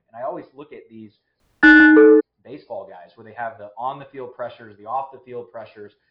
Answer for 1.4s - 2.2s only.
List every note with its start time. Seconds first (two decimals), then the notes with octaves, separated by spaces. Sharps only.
1.63 D#4 F#6 A6
1.80 D#4
1.97 A4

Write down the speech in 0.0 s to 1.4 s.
And I always look at these